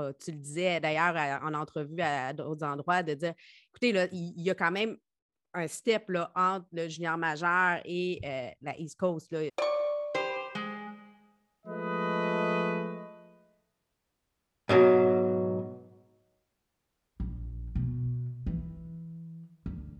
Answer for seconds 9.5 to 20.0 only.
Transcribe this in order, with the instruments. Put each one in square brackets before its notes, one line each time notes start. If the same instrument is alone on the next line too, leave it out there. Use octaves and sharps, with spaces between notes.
[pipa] D5 C#6
[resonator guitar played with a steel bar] G4 C5
G#3
[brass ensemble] F3 G#3 A3 B4 D#5
[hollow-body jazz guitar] G#2 B2 F#3
[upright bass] A#1
B2
E3
D2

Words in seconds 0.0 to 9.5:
tu le disais d'ailleurs en entrevue à, d'autres endroits, de dire écoutez, là, il y a quand même un step là, entre le junior majeur et euh, la East Coast.